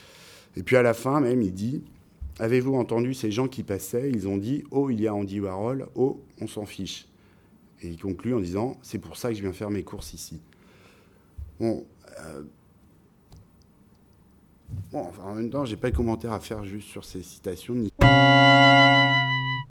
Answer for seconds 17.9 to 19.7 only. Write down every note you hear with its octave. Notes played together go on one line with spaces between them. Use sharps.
C3 C#4 F5 B5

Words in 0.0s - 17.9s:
Et puis à la fin même, il dit Avez-vous entendu ces gens qui passaient? Ils ont dit Oh, il y a Andy Warhol, oh, on s'en fiche. Et il conclut en disant C'est pour ça que je viens faire mes courses ici. Bon. Euh, en même temps, je n'ai pas de commentaire à faire juste sur ces citations, ni